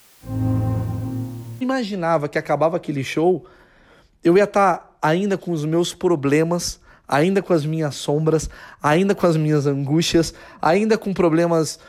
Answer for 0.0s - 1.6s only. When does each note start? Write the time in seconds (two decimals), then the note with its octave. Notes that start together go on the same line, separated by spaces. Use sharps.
0.25 A1 F2 D#3 C4
1.03 A#2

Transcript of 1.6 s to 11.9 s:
imaginava que acabava aquele show, eu ia estar tá ainda com os meus problemas, ainda com as minhas sombras, ainda com as minhas angústias, ainda com problemas